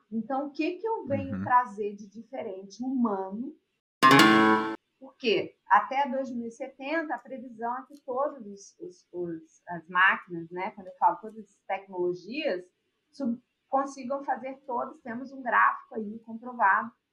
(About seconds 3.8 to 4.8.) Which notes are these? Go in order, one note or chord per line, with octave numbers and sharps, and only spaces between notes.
C3
C#3
A2